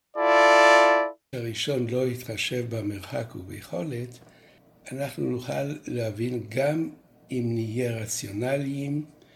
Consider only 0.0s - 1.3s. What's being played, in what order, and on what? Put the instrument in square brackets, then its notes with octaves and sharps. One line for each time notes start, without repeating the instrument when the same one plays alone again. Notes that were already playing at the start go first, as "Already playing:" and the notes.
[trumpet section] E4 F4 A4 D5